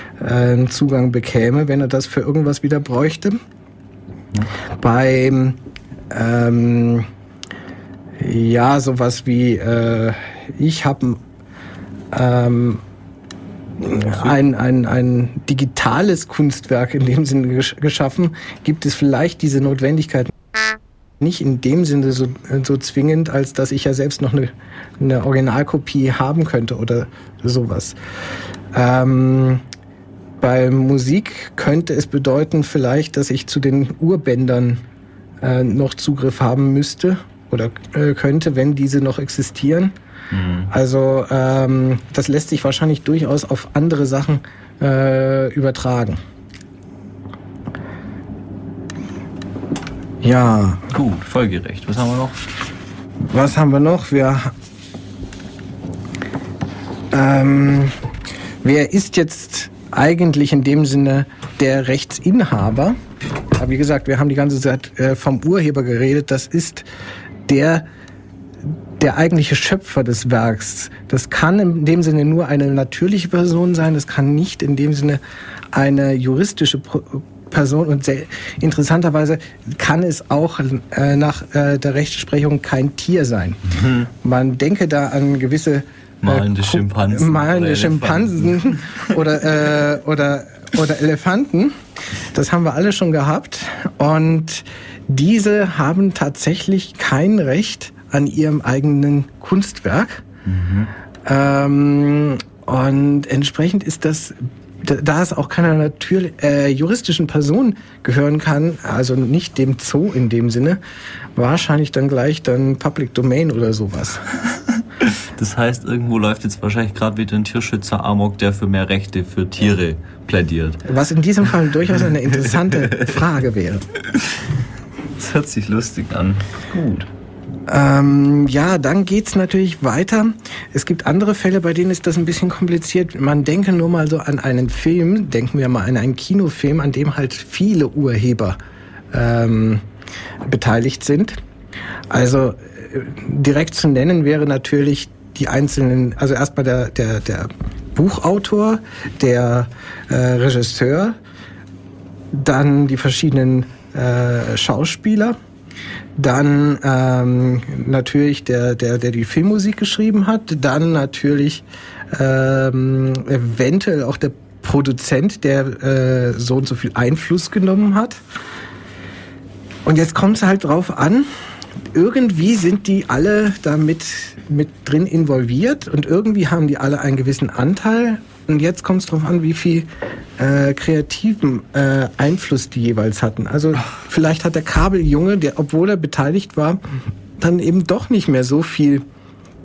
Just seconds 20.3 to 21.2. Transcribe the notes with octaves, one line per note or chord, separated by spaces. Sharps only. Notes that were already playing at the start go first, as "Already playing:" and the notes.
A3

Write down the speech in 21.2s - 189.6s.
nicht in dem Sinne so, so zwingend, als dass ich ja selbst noch eine, eine Originalkopie haben könnte oder sowas. Ähm, bei Musik könnte es bedeuten vielleicht, dass ich zu den Urbändern äh, noch Zugriff haben müsste oder äh, könnte, wenn diese noch existieren. Also ähm, das lässt sich wahrscheinlich durchaus auf andere Sachen äh, übertragen. Ja, Gut, folgerecht. Was haben wir noch? was haben wir noch? Wir, ähm, wer ist jetzt eigentlich in dem Sinne der Rechtsinhaber? Aber wie gesagt, wir haben die ganze Zeit äh, vom Urheber geredet. Das ist der der eigentliche Schöpfer des Werks. Das kann in dem Sinne nur eine natürliche Person sein, das kann nicht in dem Sinne eine juristische Person und sehr interessanterweise kann es auch äh, nach äh, der Rechtsprechung kein Tier sein. Man denke da an gewisse äh, Malende Ku- Schimpansen malende oder Schimpansen oder äh, oder oder Elefanten. Das haben wir alle schon gehabt und diese haben tatsächlich kein Recht an ihrem eigenen Kunstwerk. Ähm, und entsprechend ist das, da- da es auch keiner natürlich, äh, juristischen Person gehören kann, also nicht dem Zoo in dem Sinne, wahrscheinlich dann gleich dann Public Domain oder sowas. Das heißt, irgendwo läuft jetzt wahrscheinlich gerade wieder ein Tierschützer Amok, der für mehr Rechte für Tiere plädiert. Was in diesem Fall durchaus eine interessante Frage wäre. Das hört sich lustig an. Gut. Ähm, ja, dann geht's natürlich weiter. Es gibt andere Fälle, bei denen ist das ein bisschen kompliziert. Man denke nur mal so an einen Film, denken wir mal an einen Kinofilm, an dem halt viele Urheber ähm, beteiligt sind. Also äh, direkt zu nennen wäre natürlich die einzelnen, also erstmal der, der, der Buchautor, der äh, Regisseur, dann die verschiedenen äh, Schauspieler, dann ähm, natürlich der, der, der die Filmmusik geschrieben hat, dann natürlich ähm, eventuell auch der Produzent, der äh, so und so viel Einfluss genommen hat. Und jetzt kommt es halt drauf an, irgendwie sind die alle damit mit drin involviert und irgendwie haben die alle einen gewissen Anteil. Und jetzt kommt es drauf an, wie viel äh, kreativen äh, Einfluss die jeweils hatten. Also vielleicht hat der Kabeljunge, der, obwohl er beteiligt war, dann eben doch nicht mehr so viel